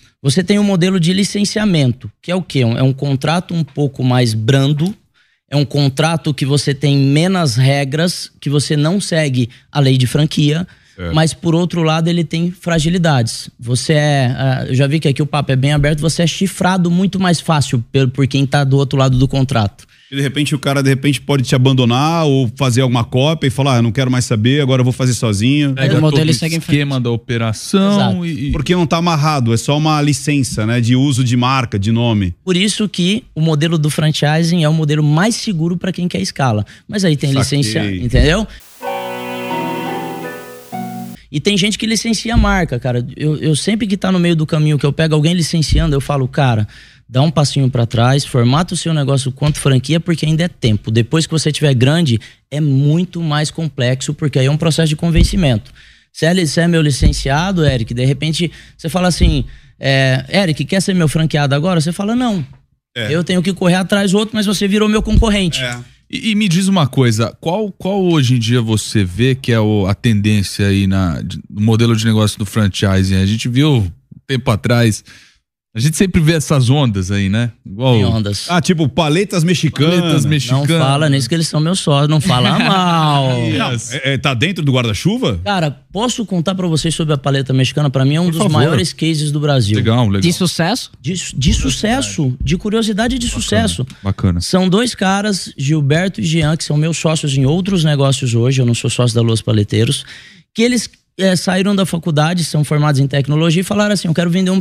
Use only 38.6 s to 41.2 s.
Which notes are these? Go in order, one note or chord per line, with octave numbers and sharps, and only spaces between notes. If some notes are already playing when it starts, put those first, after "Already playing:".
B2 F#3 B3 B4 C#5 G5 A5 A#5
E3 C4 D#4 E4 E5 A#5
F#4 G4 A4
G#4 B4 D5
B2 F#3 A#3 F5 F#5